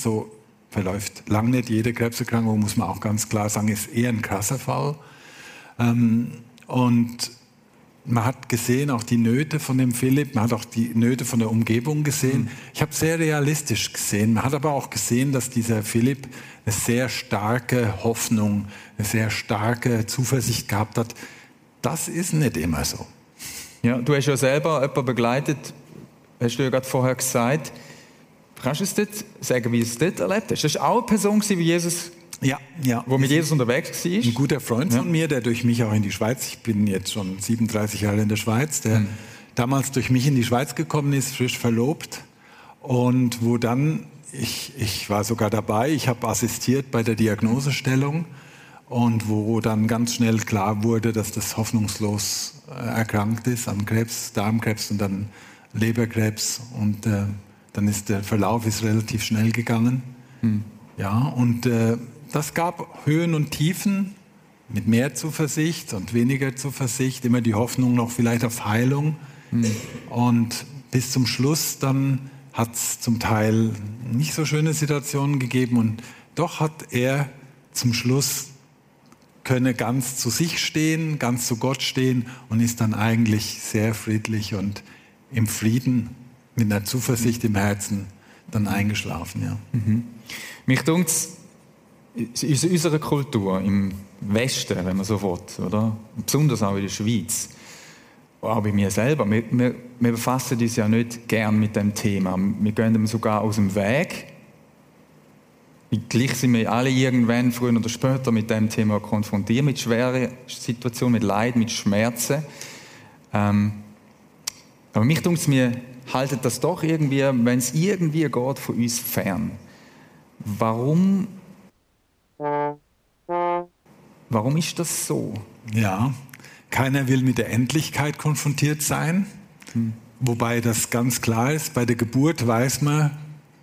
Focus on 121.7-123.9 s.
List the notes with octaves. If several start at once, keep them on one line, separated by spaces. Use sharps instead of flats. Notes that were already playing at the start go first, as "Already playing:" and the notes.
D3
F3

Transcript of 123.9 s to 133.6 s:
warum ist das so? Ja, keiner will mit der Endlichkeit konfrontiert sein. Hm. Wobei das ganz klar ist, bei der Geburt weiß man,